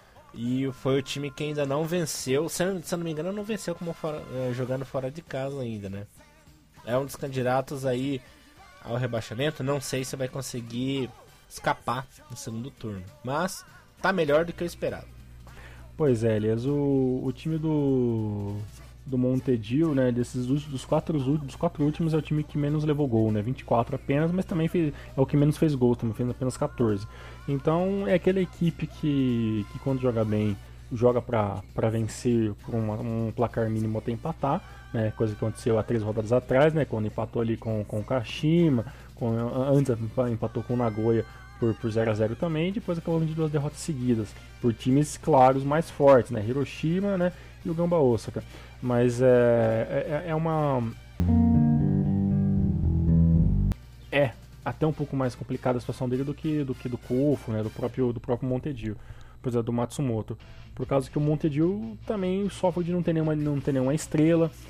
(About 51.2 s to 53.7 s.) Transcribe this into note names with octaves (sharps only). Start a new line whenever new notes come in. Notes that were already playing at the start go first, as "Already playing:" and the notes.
Already playing: F2
A#3
D3
G2
G2
D3
E1
E1
E2
G1